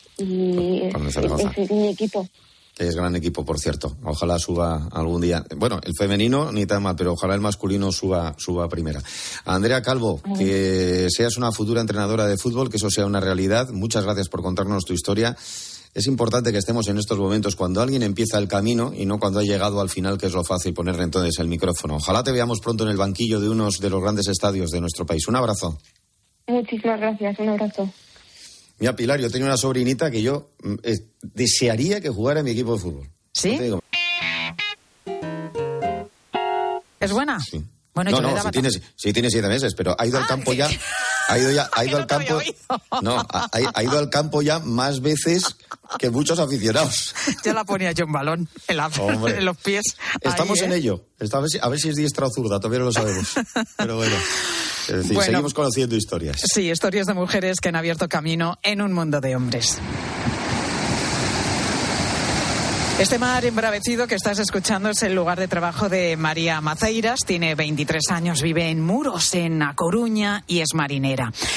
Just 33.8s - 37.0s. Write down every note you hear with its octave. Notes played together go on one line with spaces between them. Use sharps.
F4
E2
G#4
F4 G4 G#4
E3 C#4 D#4
C#3 G#4 A#4
E2 C#3 G#3 G4 C5 F5
F#4 G#4 F5 F#5 A#5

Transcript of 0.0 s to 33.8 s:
Y Con el es- Zaragoza. es mi equipo. Es gran equipo, por cierto. Ojalá suba algún día. Bueno, el femenino ni tan mal, pero ojalá el masculino suba, suba a primera. Andrea Calvo, que seas una futura entrenadora de fútbol, que eso sea una realidad. Muchas gracias por contarnos tu historia. Es importante que estemos en estos momentos cuando alguien empieza el camino y no cuando ha llegado al final, que es lo fácil ponerle entonces el micrófono. Ojalá te veamos pronto en el banquillo de unos de los grandes estadios de nuestro país. Un abrazo. Muchísimas gracias, un abrazo. Mira, Pilar, yo tenía una sobrinita que yo eh, desearía que jugara en mi equipo de fútbol. ¿Sí? No.